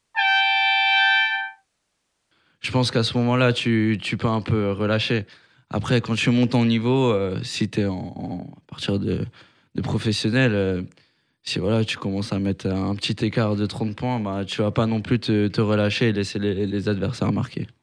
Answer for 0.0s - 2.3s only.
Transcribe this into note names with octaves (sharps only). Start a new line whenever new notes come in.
G5 A5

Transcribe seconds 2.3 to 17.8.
je pense qu'à ce moment-là, tu, tu peux un peu relâcher. Après, quand tu montes en niveau, euh, si tu es en, en- à partir de, de professionnel, euh, si voilà, tu commences à mettre un petit écart de 30 points, bah, tu vas pas non plus te, te relâcher et laisser les, les adversaires marquer.